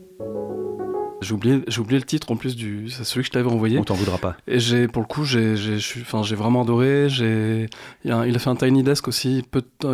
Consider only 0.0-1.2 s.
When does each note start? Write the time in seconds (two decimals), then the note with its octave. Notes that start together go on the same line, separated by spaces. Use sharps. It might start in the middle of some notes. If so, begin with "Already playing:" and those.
Already playing: F#3
0.19 G#2 A4 C#5
0.35 G#4 B4
0.49 F#3 F#4 A4
0.64 G#4
0.79 F#3 F#4
0.94 G#4